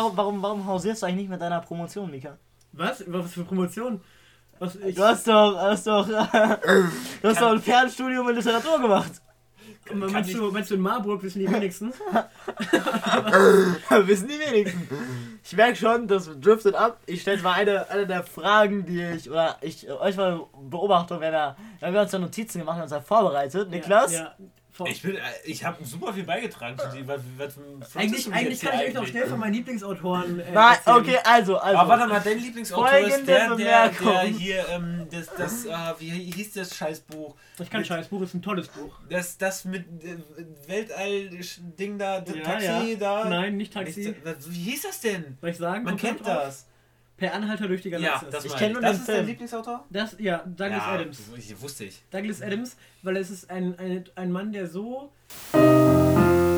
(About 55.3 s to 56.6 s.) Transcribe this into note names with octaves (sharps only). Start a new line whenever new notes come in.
C3 D#4
F2
F3